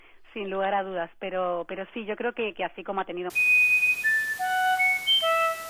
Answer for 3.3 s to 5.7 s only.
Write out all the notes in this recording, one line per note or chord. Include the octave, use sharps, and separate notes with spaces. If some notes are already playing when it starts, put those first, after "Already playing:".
D#7
A6
F#5
C#7
G7
E5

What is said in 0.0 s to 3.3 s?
Sin lugar a dudas, pero, pero sí, yo creo que, que así como ha tenido